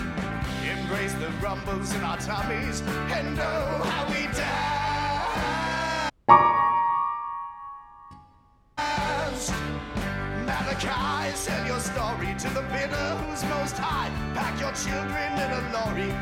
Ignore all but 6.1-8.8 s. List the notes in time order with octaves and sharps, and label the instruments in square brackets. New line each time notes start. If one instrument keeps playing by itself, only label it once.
[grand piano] G#5 A#5 C#6 D6